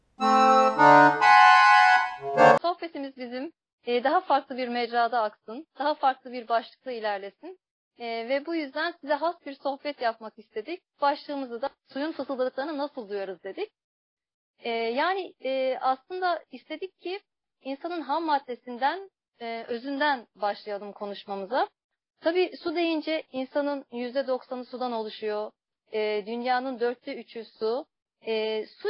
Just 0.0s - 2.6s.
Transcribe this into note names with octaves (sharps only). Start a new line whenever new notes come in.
A3 C4 E6
D3 D4 D#4
F#5 G#5 A5 B5 C6
C#3
D3 D#3 A#3 D4 C5 C#5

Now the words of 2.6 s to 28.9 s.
sohbetimiz bizim e, daha farklı bir mecrada aksın, daha farklı bir başlıkta ilerlesin. E, ve bu yüzden size has bir sohbet yapmak istedik. Başlığımızı da suyun fısıldadıklarını nasıl duyarız dedik. E, yani e, aslında istedik ki insanın ham maddesinden, e, özünden başlayalım konuşmamıza. Tabii su deyince insanın yüzde doksanı sudan oluşuyor. E, dünyanın dörtte üçü su. E, su